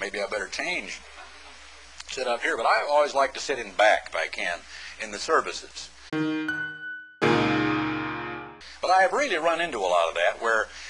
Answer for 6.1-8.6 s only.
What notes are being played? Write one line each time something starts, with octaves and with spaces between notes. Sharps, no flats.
D#3
F#6
C#2 A#2 D#3 D#4 G#4